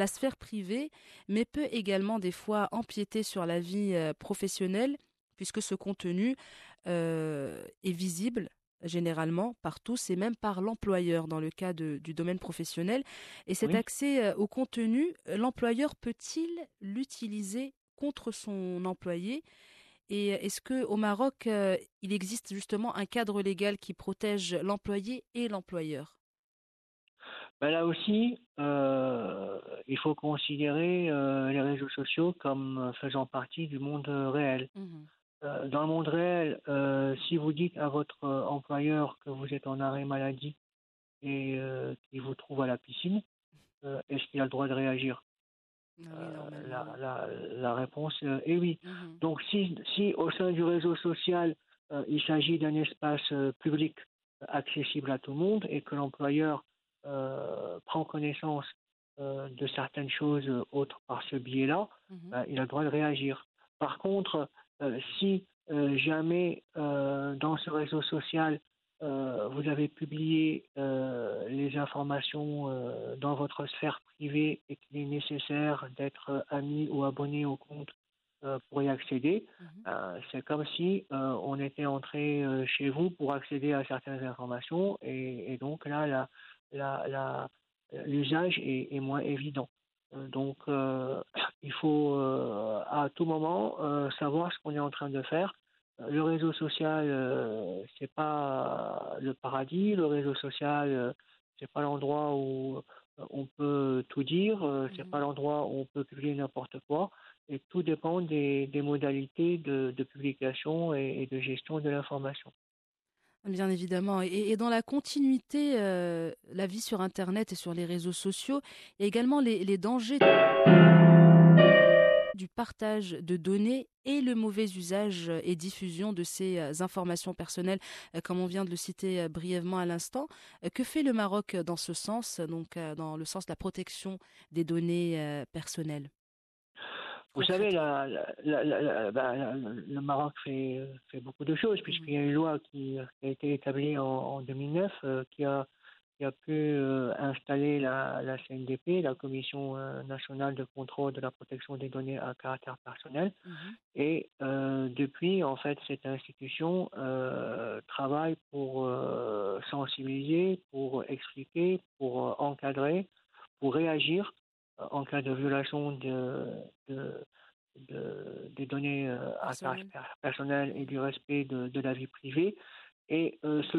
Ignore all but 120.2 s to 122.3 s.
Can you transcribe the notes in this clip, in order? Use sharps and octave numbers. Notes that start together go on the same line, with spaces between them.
G4 C#5 E5
E3 G3 C4 F4 F#4
C5 D5 D#5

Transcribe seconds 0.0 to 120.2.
la sphère privée, mais peut également des fois empiéter sur la vie euh, professionnelle, puisque ce contenu euh, est visible généralement par tous et même par l'employeur dans le cas du domaine professionnel. Et cet accès au contenu, l'employeur peut-il l'utiliser contre son employé? Et est-ce que au Maroc, euh, il existe justement un cadre légal qui protège l'employé et l'employeur? Ben Là aussi, euh, il faut considérer euh, les réseaux sociaux comme faisant partie du monde réel. Mhm. dans le monde réel, si vous dites à votre employeur que vous êtes en arrêt maladie et qu'il vous trouve à la piscine, est-ce qu'il a le droit de réagir? Euh, la, la, réponse euh, est oui. Mhm. Donc si, si au sein du réseau social, euh, il s'agit d'un espace public accessible à tout le monde et que l'employeur prend connaissance de certaines choses autres par ce biais-là, mhm. ben, il a le droit de réagir. Par contre, si jamais dans ce réseau social, euh, vous avez publié euh, les informations euh, dans votre sphère privée et qu'il est nécessaire d'être ami ou abonné au compte pour y accéder, mhm. c'est comme si on était entré chez vous pour accéder à certaines informations et, donc là, l'usage est, est, moins évident. donc, il faut à tout moment savoir ce qu'on est en train de faire le réseau social, euh, c'est pas le paradis. Le réseau social, euh, c'est pas l'endroit où euh, on peut tout dire. C'est mhm. pas l'endroit où on peut publier n'importe quoi. Et tout dépend des, modalités de, publication et de gestion de l'information. Bien évidemment. Et, dans la continuité, euh, la vie sur Internet et sur les réseaux sociaux, il y a également les, dangers